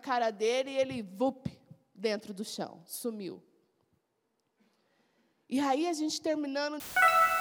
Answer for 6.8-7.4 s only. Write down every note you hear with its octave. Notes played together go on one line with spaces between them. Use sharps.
F#5
E5
E6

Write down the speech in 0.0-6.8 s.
cara dele e ele, vup, dentro do chão, sumiu. E aí, a gente terminando